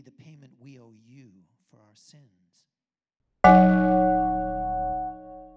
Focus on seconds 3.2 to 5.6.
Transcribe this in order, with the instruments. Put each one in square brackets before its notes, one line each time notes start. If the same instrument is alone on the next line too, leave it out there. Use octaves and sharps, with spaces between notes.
[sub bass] D#1 [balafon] F#3 G#5 [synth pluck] D#4 C#5 [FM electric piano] F#5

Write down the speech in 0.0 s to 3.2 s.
the payment we owe you for our sins?